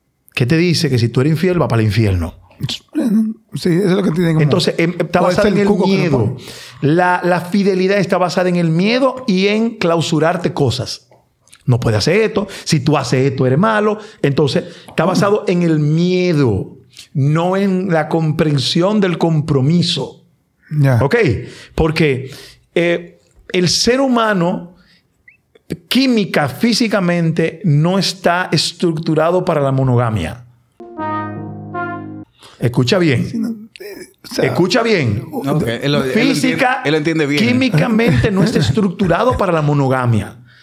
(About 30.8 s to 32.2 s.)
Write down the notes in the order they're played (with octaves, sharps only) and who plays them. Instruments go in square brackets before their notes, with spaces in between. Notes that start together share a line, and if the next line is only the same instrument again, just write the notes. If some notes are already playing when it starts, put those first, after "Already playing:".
Already playing: [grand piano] A#3 F4
[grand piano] G#2 [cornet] D#4
[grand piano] D#3
[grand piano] C4 [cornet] F4